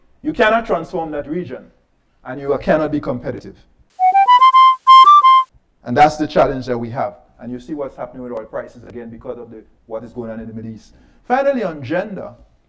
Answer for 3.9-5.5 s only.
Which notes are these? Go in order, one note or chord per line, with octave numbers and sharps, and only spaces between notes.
F#5
G5
B5
C6
C6
C6
D6
C6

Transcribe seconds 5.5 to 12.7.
And that's the challenge that we have. And you see what's happening with oil prices again because of the, what is going on in the Middle East. Finally, on gender,